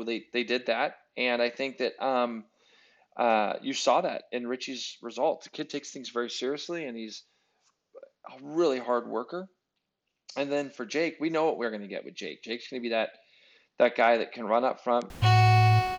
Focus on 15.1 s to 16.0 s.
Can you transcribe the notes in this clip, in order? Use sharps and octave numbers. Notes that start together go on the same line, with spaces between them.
A2 F#4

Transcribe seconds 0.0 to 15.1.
they they did that, and I think that um, uh, you saw that in Richie's results. The kid takes things very seriously, and he's a really hard worker. And then for Jake, we know what we're going to get with Jake. Jake's going to be that that guy that can run up front